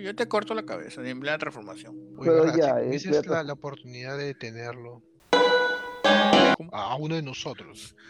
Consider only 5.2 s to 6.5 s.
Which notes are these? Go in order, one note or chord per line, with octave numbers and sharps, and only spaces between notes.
B4
G#3 A3 D#4 G4 C#5
E3 C4 C#4 F#4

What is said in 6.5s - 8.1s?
a uno de nosotros.